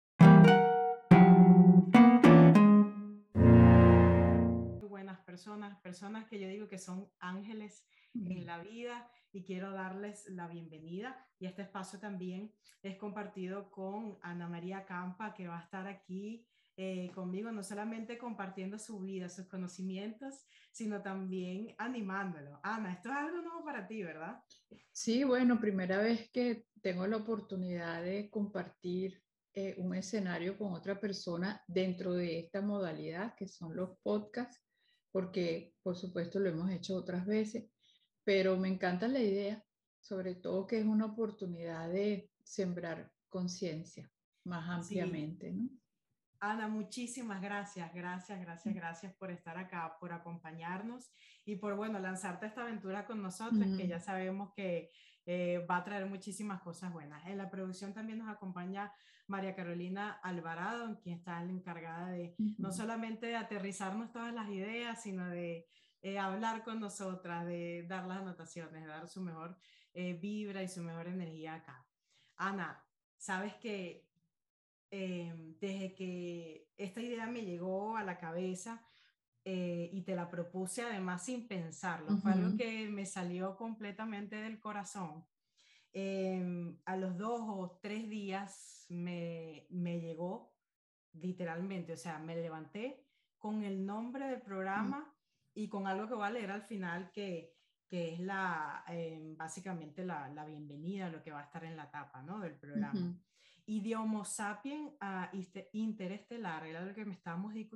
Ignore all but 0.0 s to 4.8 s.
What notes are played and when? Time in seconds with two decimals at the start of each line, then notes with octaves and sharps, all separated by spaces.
0.21 E3 G3 A#3
0.44 A#4 F#5
1.11 F3 F#3 E4 G4
1.94 A#3 B3
2.24 E3 A#3 B3 C#4 D4 F4
2.55 G#3
3.37 F2 A#2